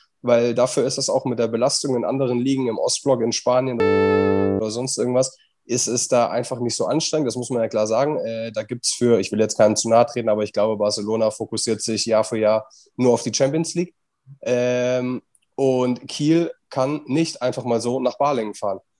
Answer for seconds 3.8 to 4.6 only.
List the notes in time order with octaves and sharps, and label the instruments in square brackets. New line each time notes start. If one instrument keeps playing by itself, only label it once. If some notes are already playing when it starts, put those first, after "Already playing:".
Already playing: [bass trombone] G2 [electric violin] A4